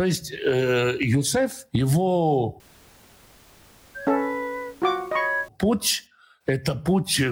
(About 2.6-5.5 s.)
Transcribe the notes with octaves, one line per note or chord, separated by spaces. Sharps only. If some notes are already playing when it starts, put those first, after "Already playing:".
C#5 G6
C#4 A4 B4
F4 F#4 F#5 D6
C#5 D#5 B5 C#6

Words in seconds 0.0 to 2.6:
есть э, Юсеф, его